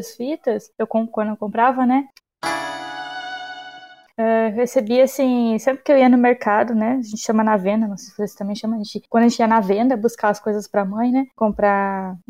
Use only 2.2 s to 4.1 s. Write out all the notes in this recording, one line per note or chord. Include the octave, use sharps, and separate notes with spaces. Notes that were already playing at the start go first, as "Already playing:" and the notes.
C#3 D4 E4 G#4 F#5